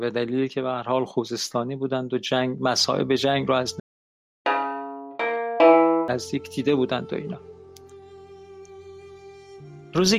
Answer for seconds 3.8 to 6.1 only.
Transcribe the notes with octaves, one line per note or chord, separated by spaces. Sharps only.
C#3
A#3
E3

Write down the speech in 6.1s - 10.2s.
نزدیک دیده بودند و اینا. روزی